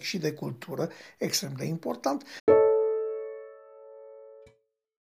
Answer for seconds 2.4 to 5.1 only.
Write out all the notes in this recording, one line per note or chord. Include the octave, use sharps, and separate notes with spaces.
A4 C#5 D#5